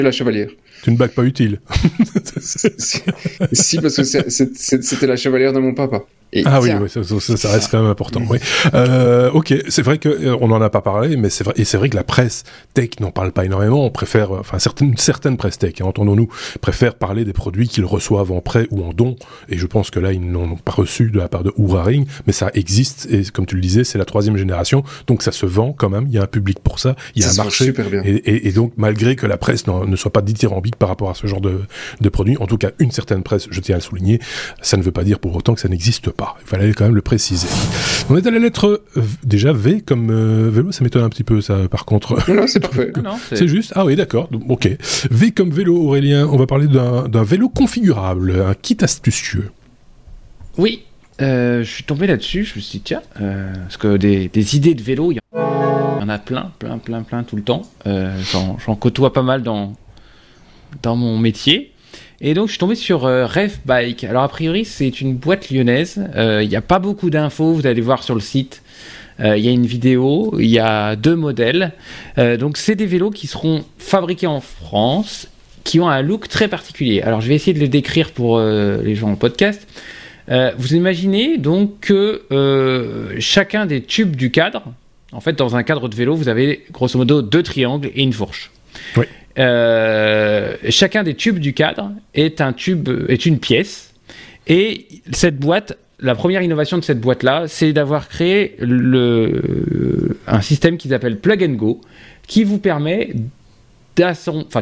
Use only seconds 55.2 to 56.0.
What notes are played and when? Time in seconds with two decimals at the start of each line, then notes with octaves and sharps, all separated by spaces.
55.34 C#3 E3 A3 B4
55.61 C#5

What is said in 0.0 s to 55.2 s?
la chevalière. C'est une bague pas utile. si, parce que c'était la chevalière de mon papa ah oui, ça, ça, reste quand même important. Oui. Euh, ok, c'est vrai que euh, on n'en a pas parlé, mais c'est vrai et c'est vrai que la presse tech n'en parle pas énormément. On préfère, euh, enfin certaines certaines presse tech, hein, entendons-nous, préfèrent parler des produits qu'ils reçoivent en prêt ou en don. Et je pense que là, ils n'ont pas reçu de la part de Oura Ring, mais ça existe. Et comme tu le disais, c'est la troisième génération, donc ça se vend quand même. Il y a un public pour ça, il y a un marché. Super bien. Et, et, et, donc, malgré que la presse ne soit pas dithyrambique par rapport à ce genre de, de produits, en tout cas une certaine presse, je tiens à le souligner, ça ne veut pas dire pour autant que ça n'existe pas. Il fallait quand même le préciser. On est à la lettre déjà V comme euh, vélo, ça m'étonne un petit peu ça par contre. Non, c'est parfait. c'est juste? Ah oui, d'accord. Ok. V comme vélo, Aurélien. On va parler d'un vélo configurable, un kit astucieux. Oui, euh, je suis tombé là-dessus, je me suis dit, tiens, euh, parce que des, des, idées de vélo, il y